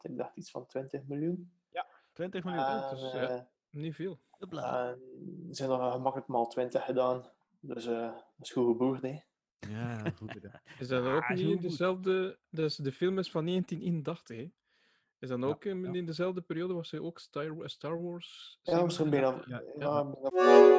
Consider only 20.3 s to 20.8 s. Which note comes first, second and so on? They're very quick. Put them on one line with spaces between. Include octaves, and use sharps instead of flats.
F#4 C#5 D5 B3 G#4